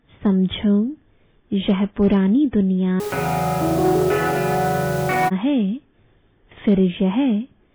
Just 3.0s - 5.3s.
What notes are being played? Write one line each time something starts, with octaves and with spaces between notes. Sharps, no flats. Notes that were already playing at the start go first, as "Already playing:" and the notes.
Already playing: G#4
E2 C#3 F#3
E4
F#4
G#4
E2 C#3 F#3 B3 G#4
E3 B3 D4 F#4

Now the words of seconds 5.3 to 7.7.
है, फिर यह